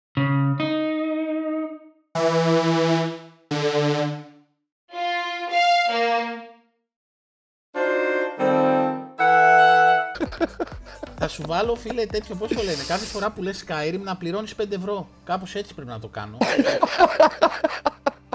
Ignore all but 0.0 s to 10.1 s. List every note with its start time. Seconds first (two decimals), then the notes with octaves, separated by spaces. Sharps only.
0.17 C#3
0.60 D#4
2.15 E3
3.51 D3
4.93 F4
5.51 F5
5.90 A#3
7.75 D4 D#4 F4 F#4 C5
8.38 D#3 F3 G3 C4 A4
9.19 E3 A4 E5 F#5